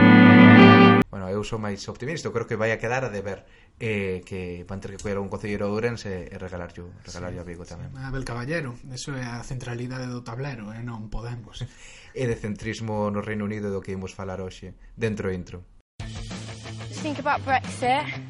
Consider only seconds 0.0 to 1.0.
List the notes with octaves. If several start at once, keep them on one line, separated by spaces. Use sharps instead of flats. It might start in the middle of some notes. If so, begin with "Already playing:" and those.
Already playing: A2 F#3 B3 D4
G4